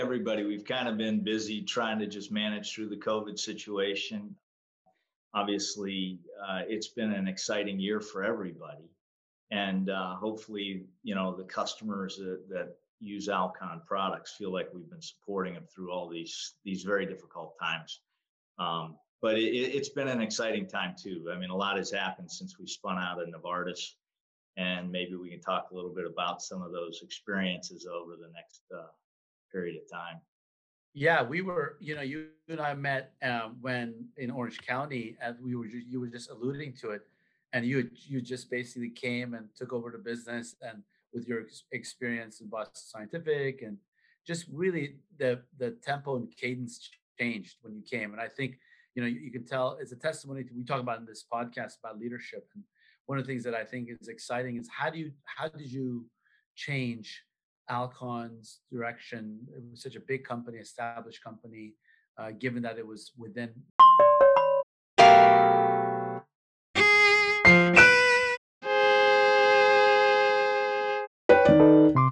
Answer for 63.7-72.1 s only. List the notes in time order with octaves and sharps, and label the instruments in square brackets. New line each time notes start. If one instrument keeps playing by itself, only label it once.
[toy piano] C6
D5
C#5
B5
[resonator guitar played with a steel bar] B2 F#3 A3 G4 A#4 F5
[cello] G#4
[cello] F3 [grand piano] C7
[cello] B4 [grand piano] F#6 D7 E7
[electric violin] G#4 C5
[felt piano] B4 C#5 G5
D#3 D5
[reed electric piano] D#4 A4 B4
C3 C6 D6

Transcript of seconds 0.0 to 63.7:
everybody. We've kind of been busy trying to just manage through the COVID situation. Obviously, uh, it's been an exciting year for everybody, and uh, hopefully, you know, the customers that, that use Alcon products feel like we've been supporting them through all these these very difficult times. Um, but it, has been an exciting time too. I mean, a lot has happened since we spun out of Novartis, and maybe we can talk a little bit about some of those experiences over the next uh, period of time. Yeah, we were, you know, you and I met um, when in Orange County, as we were, you were just alluding to it, and you you just basically came and took over the business, and with your experience in Boston Scientific, and just really the the tempo and cadence changed when you came, and I think you know, you, you can tell it's a testimony to we talk about in this podcast about leadership. And one of the things that I think is exciting is how do you how did you change Alcon's direction? It was such a big company, established company, uh, given that it was within